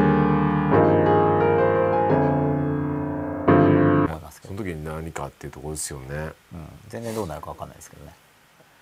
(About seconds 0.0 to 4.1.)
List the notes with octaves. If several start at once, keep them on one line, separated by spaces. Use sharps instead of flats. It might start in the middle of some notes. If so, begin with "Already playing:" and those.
Already playing: D#2 D3 G3 A#3 G#4
G#1 G2 F3 A#3 D#4 G#4
G#4
A#4
C5
C5
G#5
G1 F2 D3 G#5
G#1 G2 D3 F3